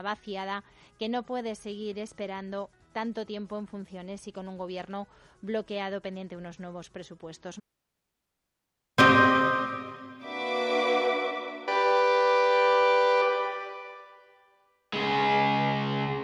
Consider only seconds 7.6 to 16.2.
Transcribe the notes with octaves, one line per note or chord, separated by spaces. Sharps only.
C4 G4 D#5
A#3 D4 F#4 B4 E5 D6
G4 B4 D5
C#3 G#3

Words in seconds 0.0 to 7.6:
vaciada que no puede seguir esperando tanto tiempo en funciones y con un gobierno bloqueado pendiente de unos nuevos presupuestos.